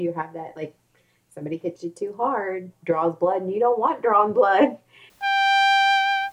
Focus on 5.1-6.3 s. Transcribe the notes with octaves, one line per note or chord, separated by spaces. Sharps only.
G5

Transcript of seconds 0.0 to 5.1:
You have that like somebody hits you too hard, draws blood, and you don't want drawn blood.